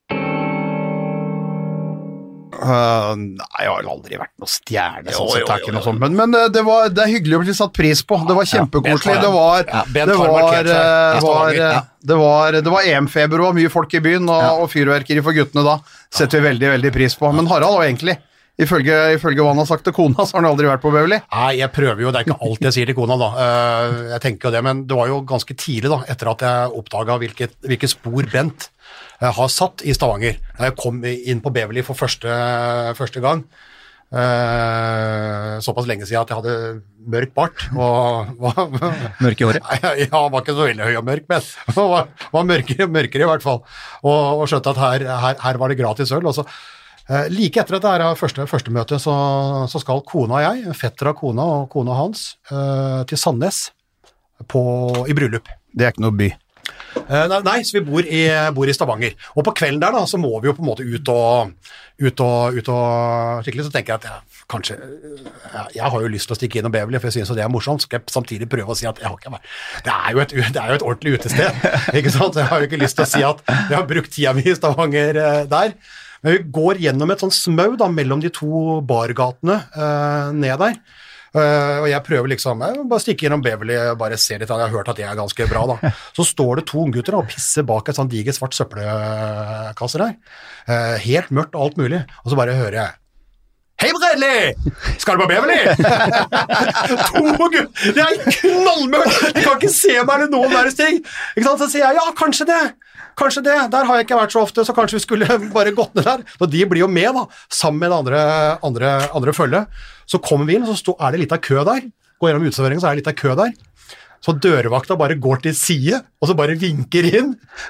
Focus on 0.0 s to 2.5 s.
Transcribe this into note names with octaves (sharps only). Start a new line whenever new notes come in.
D#3 G3 C4 C#4 A4